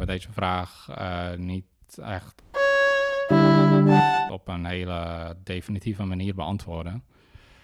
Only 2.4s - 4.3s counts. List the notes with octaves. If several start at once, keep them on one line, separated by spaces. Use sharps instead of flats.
C#5
D3 G3 E4
F#5 A5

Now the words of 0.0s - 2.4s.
we deze vraag uh, niet echt